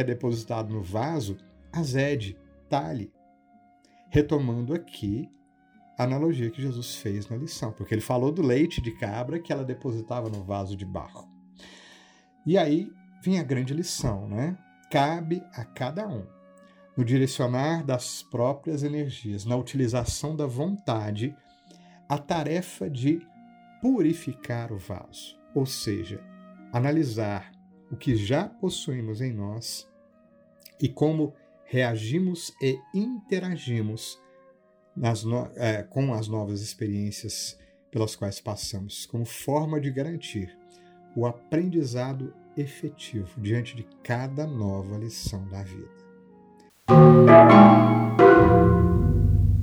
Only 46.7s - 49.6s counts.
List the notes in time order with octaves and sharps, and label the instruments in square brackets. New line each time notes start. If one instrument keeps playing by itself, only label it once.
[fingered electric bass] A#2 [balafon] D#3 F#4 G5
[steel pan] E4 G#4 D5
[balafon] G#3 D#4 G5 [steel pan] C#6
[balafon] E4 G4 [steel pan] F4 B4
[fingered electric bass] D#1 A1 F2
G1 D#2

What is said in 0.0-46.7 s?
depositado no vaso azede, talhe. Retomando aqui a analogia que Jesus fez na lição, porque ele falou do leite de cabra que ela depositava no vaso de barro. E aí vem a grande lição, né? Cabe a cada um, no direcionar das próprias energias, na utilização da vontade, a tarefa de purificar o vaso, ou seja, analisar o que já possuímos em nós e como reagimos e interagimos no, é, com as novas experiências pelas quais passamos, como forma de garantir o aprendizado efetivo diante de cada nova lição da vida.